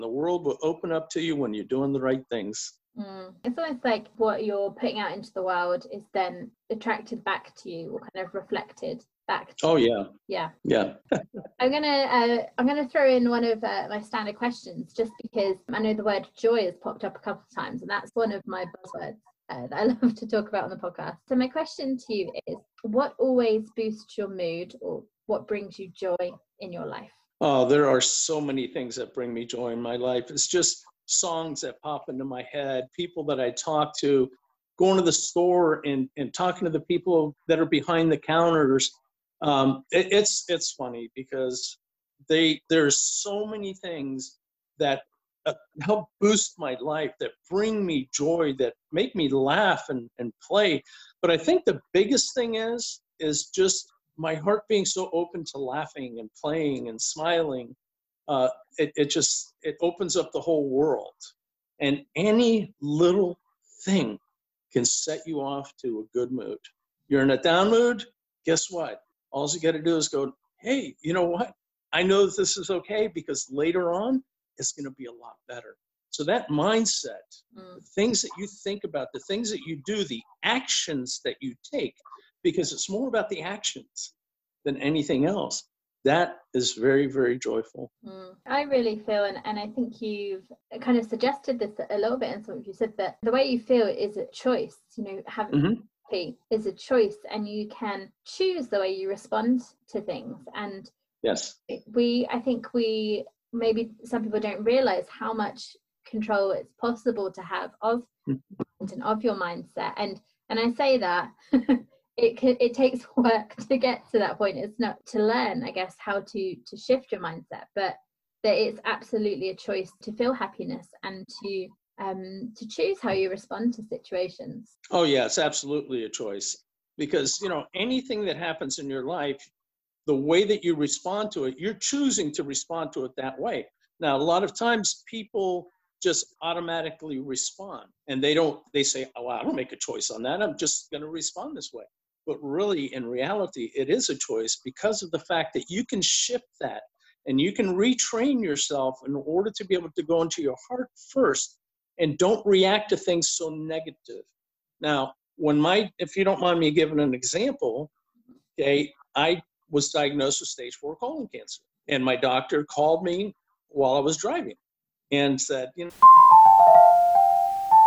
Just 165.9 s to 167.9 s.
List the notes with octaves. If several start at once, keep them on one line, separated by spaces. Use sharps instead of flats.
C6
B5
A5
G5
F5
E5
F5
G5
A5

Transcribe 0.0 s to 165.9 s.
the world will open up to you when you're doing the right things. Mm. It's almost like what you're putting out into the world is then attracted back to you or kind of reflected back to oh yeah. Yeah. Yeah. I'm gonna uh, i'm gonna throw in one of uh, my standard questions just because i know the word joy has popped up a couple of times and that's one of my buzzwords uh, that i love to talk about on the podcast. So my question to you is what always boosts your mood or what brings you joy in your life? Oh there are so many things that bring me joy in my life. It's just songs that pop into my head, people that I talk to, going to the store and, and talking to the people that are behind the counters. Um, it, it's it's funny because they there's so many things that help boost my life that bring me joy that make me laugh and, and play. But i think the biggest thing is is just my heart being so open to laughing and playing and smiling uh, it, it just it opens up the whole world. And any little thing can set you off to a good mood. You're in a down mood guess what? All you got to do is go hey you know what? I know that this is okay because later on it's going to be a lot better so that mindset mm. the things that you think about the things that you do the actions that you take because it's more about the actions than anything else that is very very joyful mm. i really feel and, and i think you've kind of suggested this a little bit in some of you said that the way you feel is a choice you know having mm-hmm. is a choice and you can choose the way you respond to things and yes we i think we maybe some people don't realize how much control it's possible to have of mm-hmm. and of your mindset. And and i say that it can, it takes work to get to that point. It's not to learn i guess how to to shift your mindset but that it's absolutely a choice to feel happiness and to um to choose how you respond to situations. Oh yeah it's absolutely a choice because you know anything that happens in your life the way that you respond to it you're choosing to respond to it that way. Now a lot of times people just automatically respond and they don't they say oh i don't make a choice on that. I'm just going to respond this way. But really, in reality, it is a choice because of the fact that you can shift that and you can retrain yourself in order to be able to go into your heart first and don't react to things so negative. Now, when my, if you don't mind me giving an example, okay, I was diagnosed with stage four colon cancer. And my doctor called me while I was driving and said, you